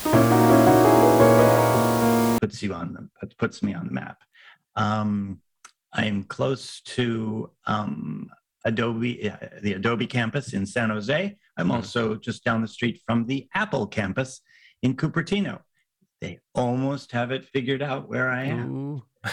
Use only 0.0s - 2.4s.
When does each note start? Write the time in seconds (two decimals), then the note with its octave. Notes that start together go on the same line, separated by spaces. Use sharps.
0.05 D#4
0.13 A#2 C#4 E4
0.30 D#4 F#4
0.40 A#3
0.49 C#4 E4
0.66 A#2 D#4 F#4
0.84 E4 G#4
0.93 A#3
1.02 G#4 B4
1.20 A#2 A#4 C#5
1.38 B4 D#5
1.47 A#3
1.56 A#4 C#5
1.75 A#2
2.01 A#3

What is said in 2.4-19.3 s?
puts you on the puts me on the map. Um, I'm close to um, Adobe, uh, the Adobe campus in San Jose. I'm mm. also just down the street from the Apple campus in Cupertino. They almost have it figured out where I am.